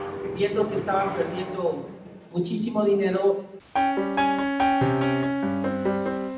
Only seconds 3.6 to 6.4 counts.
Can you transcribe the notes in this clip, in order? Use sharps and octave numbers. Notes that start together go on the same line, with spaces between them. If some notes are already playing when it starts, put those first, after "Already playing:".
C#4 G5
G3
C#4 G#5
C#4
C#4 G5
C3
C#4
C#4
G2
C4
G3
C4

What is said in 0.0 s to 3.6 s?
viendo que estaban perdiendo muchísimo dinero,